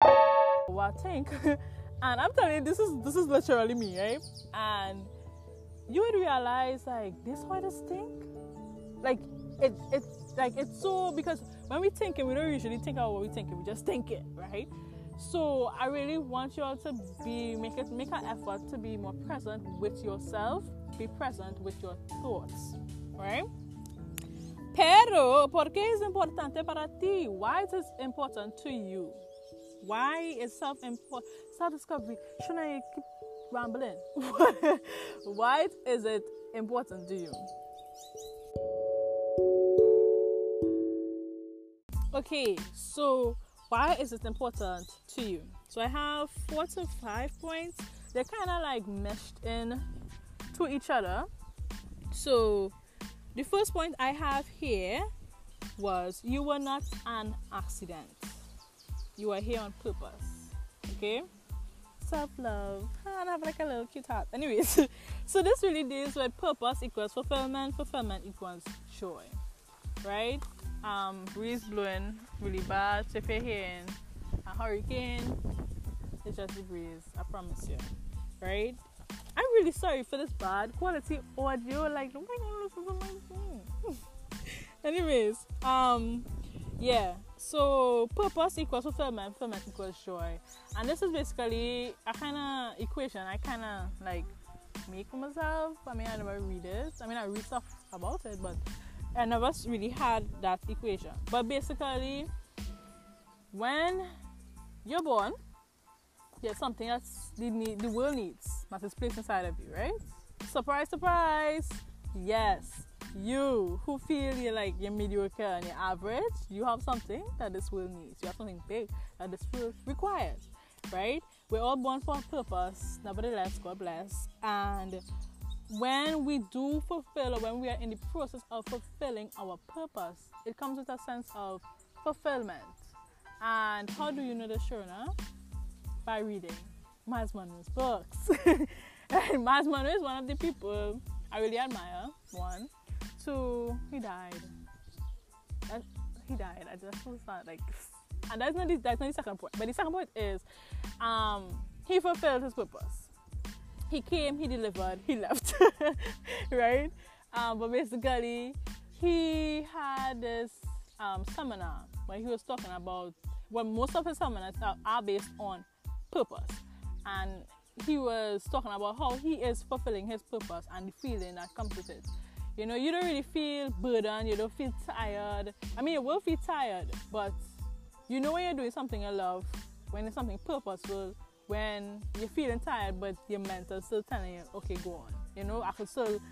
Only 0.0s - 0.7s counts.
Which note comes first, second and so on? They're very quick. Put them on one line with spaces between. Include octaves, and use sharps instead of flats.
A5 D#5 C#5